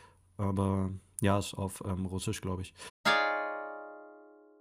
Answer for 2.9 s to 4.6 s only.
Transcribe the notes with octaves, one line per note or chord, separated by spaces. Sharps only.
D#4 F4 G#4 C#5 D5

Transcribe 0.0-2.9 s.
aber ja, ist auf ähm, Russisch, glaube ich.